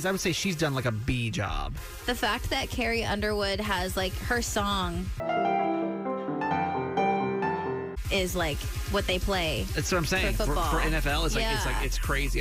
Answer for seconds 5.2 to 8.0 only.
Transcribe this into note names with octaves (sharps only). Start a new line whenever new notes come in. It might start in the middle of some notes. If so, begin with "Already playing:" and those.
Already playing: A#2 E3 E5
F5
G3
G5
E4
G3
C4
D3
A5
F2 G5
C3
G3 G5
C3
F2 A5
C3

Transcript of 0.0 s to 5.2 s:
I would say she's done like a B job. the fact that Carrie Underwood has like her song